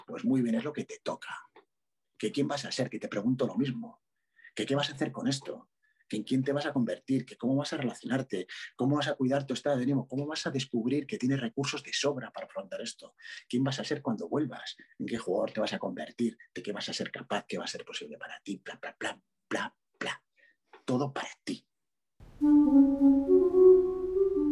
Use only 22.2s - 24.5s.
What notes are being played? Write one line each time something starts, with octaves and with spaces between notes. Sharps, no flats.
D4
C4
C#4
C#4
F#4
F4
F#4
G4
D4